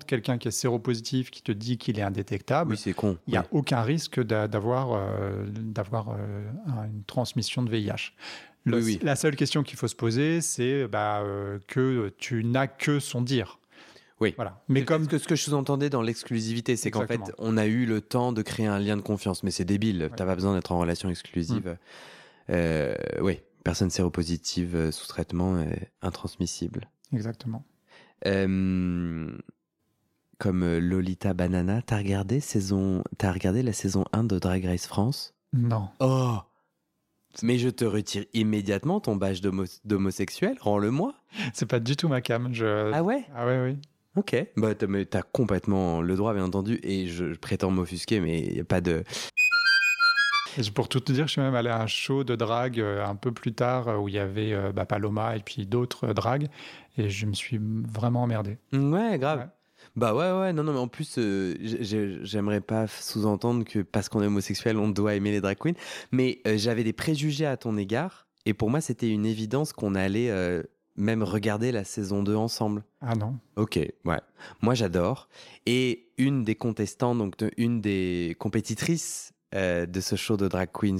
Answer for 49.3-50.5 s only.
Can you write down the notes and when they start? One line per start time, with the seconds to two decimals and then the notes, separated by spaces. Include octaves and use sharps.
49.37 D#7
49.52 F6
49.65 G6
49.82 D#7
49.99 F6
50.16 G#6
50.32 D6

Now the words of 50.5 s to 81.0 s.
pour tout te dire, je suis même allé à un show de drague euh, un peu plus tard euh, où il y avait euh, bah, Paloma et puis d'autres dragues et je me suis vraiment emmerdé. Ouais, grave. Bah ouais, ouais, non, non, mais en plus, j'aimerais pas sous-entendre que parce qu'on est homosexuel, on doit aimer les drag queens, mais j'avais des préjugés à ton égard et pour moi, c'était une évidence qu'on allait même regarder la saison 2 ensemble. Ah non. Ok, ouais. Moi j'adore. Et une des contestantes, donc une des compétitrices euh, de ce show de drag queen